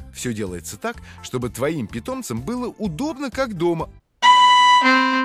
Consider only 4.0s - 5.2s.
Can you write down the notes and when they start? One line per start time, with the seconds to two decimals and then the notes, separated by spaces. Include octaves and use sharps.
4.23 B5
4.84 C4